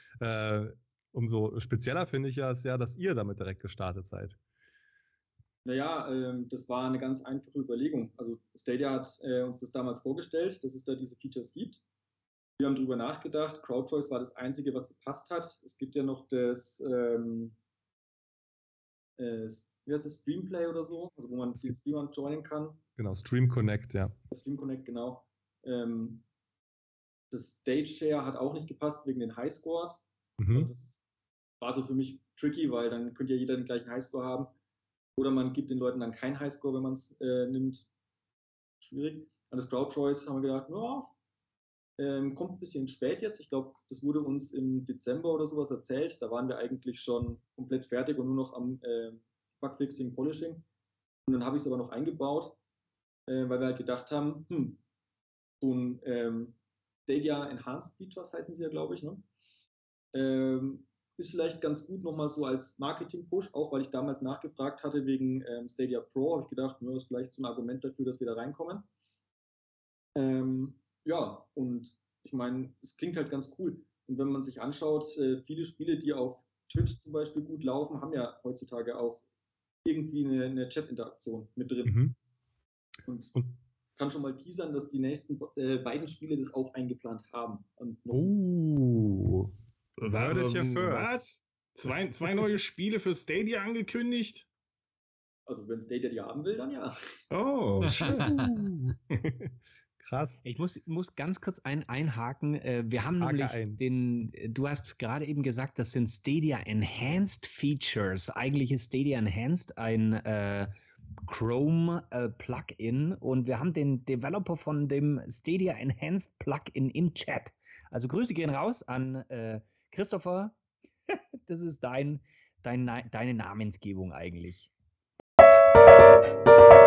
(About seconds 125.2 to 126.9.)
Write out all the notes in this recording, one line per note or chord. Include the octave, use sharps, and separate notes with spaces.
C#5 E5
A#4 D5
C#5 E5
A#4 D5
A#4 D5
A#4 D5
C#5 E5